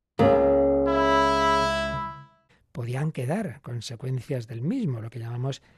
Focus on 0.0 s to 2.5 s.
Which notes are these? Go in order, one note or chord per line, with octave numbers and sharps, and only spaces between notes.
C#2 C#3 A#3
E4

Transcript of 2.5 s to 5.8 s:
podían quedar consecuencias del mismo, lo que llamamos